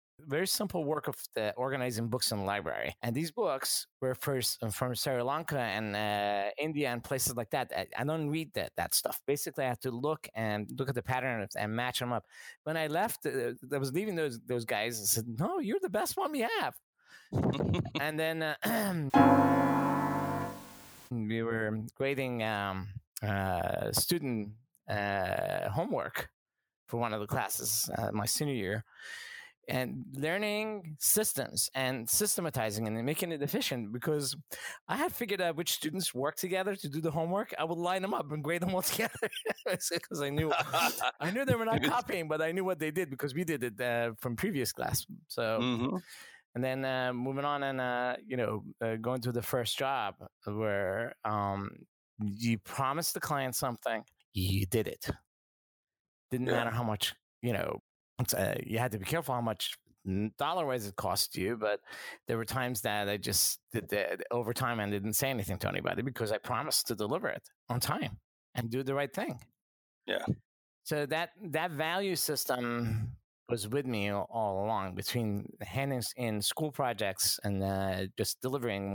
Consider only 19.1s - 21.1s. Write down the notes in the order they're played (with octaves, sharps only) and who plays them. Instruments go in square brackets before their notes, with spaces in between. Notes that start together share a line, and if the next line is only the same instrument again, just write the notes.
[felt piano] G1 G2 C4 C#4 F5 G#5